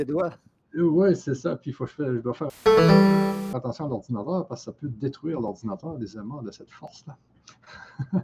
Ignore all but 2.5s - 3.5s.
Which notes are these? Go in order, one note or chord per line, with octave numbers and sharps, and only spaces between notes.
A3
E3
G3